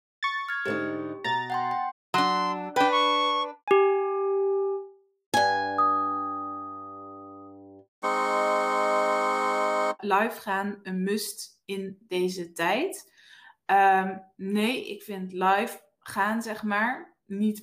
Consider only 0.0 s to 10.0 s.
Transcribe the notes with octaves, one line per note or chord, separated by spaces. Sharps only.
C#6 A6
F6 G#6
G#2 D3 D#4 G4
B2 A#5 A6
F#5 G5 C6
G5
F#3 D4 C6
D4 B4 G5
C#6
G4 G#5
G2 G#5
D#6
G#3 C4 D#4 C#6